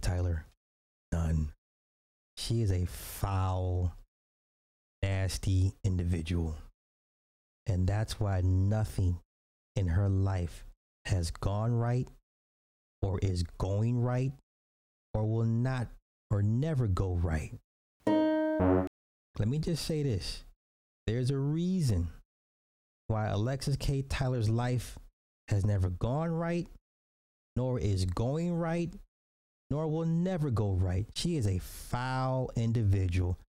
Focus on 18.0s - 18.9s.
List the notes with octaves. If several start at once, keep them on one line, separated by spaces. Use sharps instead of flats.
D#4
F#2